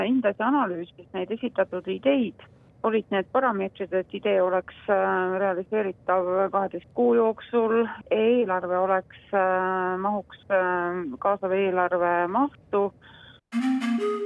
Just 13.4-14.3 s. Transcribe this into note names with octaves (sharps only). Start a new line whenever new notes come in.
A#3
C4
A#3
G#4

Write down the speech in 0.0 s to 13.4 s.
hindas ja analüüsis neid esitatud ideid. olid need parameetrid, et idee oleks realiseeritav kaheteist kuu jooksul, eelarve oleks, mahuks kaasava eelarve mahtu,